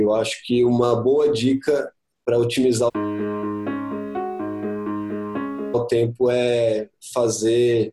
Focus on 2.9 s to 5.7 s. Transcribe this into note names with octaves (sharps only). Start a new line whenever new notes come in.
G#2
G#3
G#2
C#4
G#3
F#4
G#2
G#3
G#2
G#3
C#4
G#3